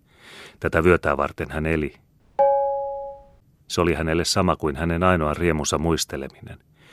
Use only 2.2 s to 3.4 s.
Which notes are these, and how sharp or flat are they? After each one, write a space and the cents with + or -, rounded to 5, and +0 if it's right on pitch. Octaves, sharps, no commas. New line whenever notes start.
C#5 +0 G#5 +0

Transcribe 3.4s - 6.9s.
Se oli hänelle sama kuin hänen ainoan riemunsa muisteleminen,